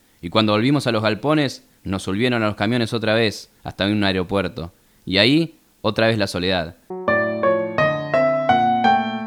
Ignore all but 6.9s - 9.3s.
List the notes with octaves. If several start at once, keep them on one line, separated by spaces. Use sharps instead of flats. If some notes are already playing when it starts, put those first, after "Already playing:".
Already playing: F#3
A2 D5
F3 C#5
D3 D#5
C4 E5
A#2 F#5
A3 G5